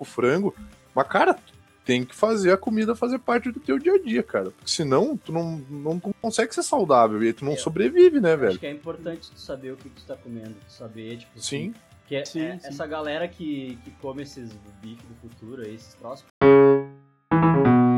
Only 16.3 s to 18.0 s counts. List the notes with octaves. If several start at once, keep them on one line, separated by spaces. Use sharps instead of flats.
C#3
E3
E3
C#3
B2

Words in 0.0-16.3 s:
o frango. Mas, cara, tem que fazer a comida fazer parte do teu dia a dia, cara. Porque senão tu não, não consegue ser saudável e tu não é, sobrevive, né, velho? Acho que é importante tu saber o que tu tá comendo, tu saber, tipo, sim. Que é, sim, é, sim. essa galera que, que come esses bife do futuro, esses troços,